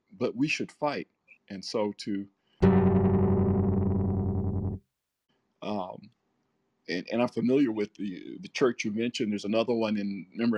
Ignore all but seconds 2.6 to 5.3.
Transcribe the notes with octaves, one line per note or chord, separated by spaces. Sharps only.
F1 G2 F#3 G3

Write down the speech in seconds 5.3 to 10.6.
Um, and, and, I'm familiar with the the church you mentioned. There's another one in remember